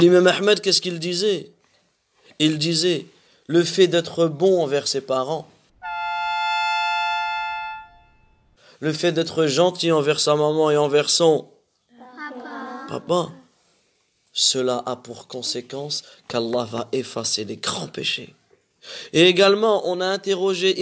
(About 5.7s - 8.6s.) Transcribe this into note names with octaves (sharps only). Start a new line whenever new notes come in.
F5 A5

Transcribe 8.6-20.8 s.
le fait d'être gentil envers sa maman et envers son papa, cela a pour conséquence qu'Allah va effacer les grands péchés. Et également, on a interrogé